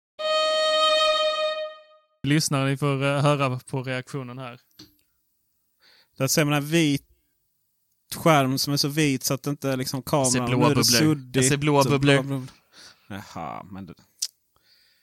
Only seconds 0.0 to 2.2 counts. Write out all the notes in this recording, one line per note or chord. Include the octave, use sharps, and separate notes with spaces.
D#5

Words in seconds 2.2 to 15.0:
lyssnar, ni får eh, höra på reaktionen här. Där ser man en vit skärm som är så vit så att inte liksom kameran... ser blåa bubblor. Jag ser blåa och bubblor. Jaha, men... Det...